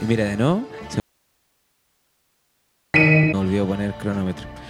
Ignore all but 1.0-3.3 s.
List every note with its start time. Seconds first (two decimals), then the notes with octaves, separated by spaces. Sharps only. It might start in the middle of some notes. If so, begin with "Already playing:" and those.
2.94 D#3 B6 C#7 D#7